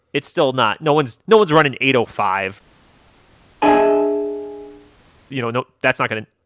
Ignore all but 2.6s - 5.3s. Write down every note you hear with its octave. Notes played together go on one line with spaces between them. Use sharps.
D4 G#4 D#5 E5 G#5 A5